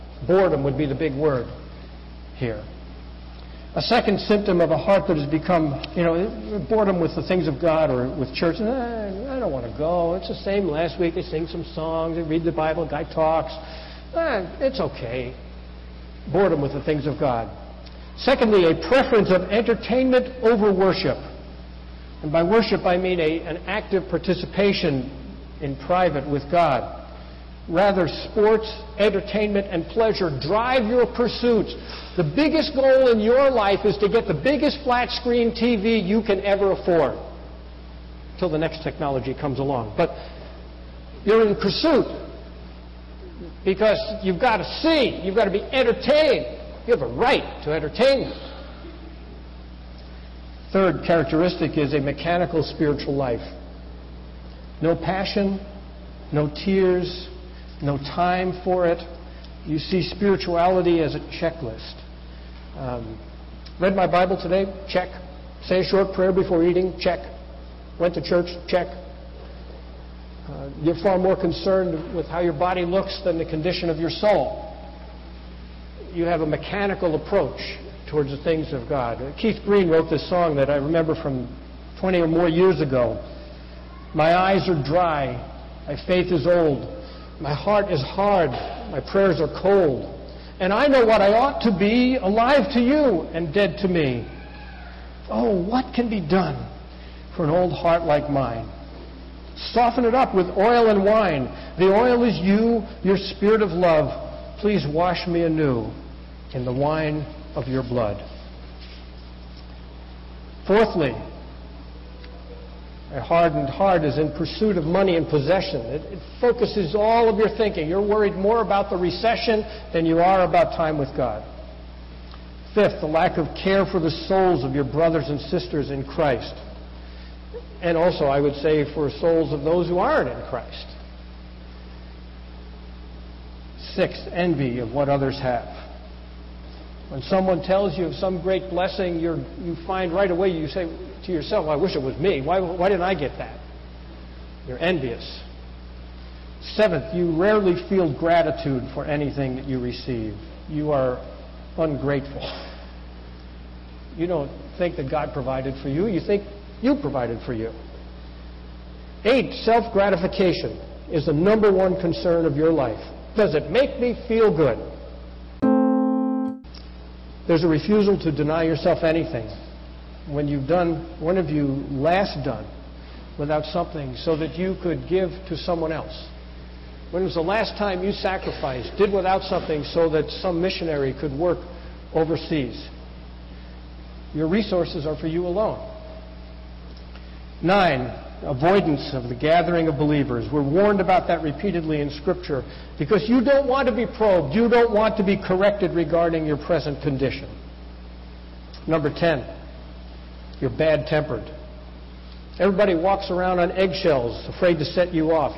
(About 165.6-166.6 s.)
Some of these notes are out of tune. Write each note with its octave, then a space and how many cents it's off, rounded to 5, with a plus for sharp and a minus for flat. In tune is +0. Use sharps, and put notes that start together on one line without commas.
A3 +0 C4 +0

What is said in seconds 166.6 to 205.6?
There's a refusal to deny yourself anything. When you've done, when have you last done without something so that you could give to someone else? When was the last time you sacrificed, did without something so that some missionary could work overseas? Your resources are for you alone. Nine, avoidance of the gathering of believers. We're warned about that repeatedly in Scripture because you don't want to be probed. You don't want to be corrected regarding your present condition. Number 10, you're bad tempered. Everybody walks around on eggshells, afraid to set you off.